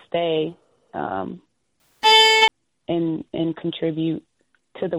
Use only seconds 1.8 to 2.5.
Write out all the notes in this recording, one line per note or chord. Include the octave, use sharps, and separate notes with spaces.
A4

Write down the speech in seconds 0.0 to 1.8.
stay um,